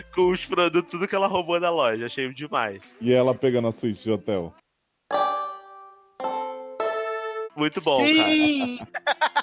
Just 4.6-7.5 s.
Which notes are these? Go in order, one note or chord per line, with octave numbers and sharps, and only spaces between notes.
G4 D5 G#5
C4 A4
A4 E5